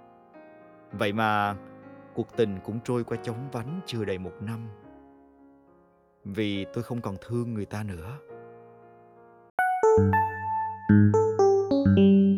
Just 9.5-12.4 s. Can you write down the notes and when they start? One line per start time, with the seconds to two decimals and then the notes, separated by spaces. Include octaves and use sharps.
9.59 F#5
9.83 A4
9.98 G2
10.13 A5
10.89 G#2
11.14 A4
11.39 G4
11.71 C#4
11.85 G2
11.97 G3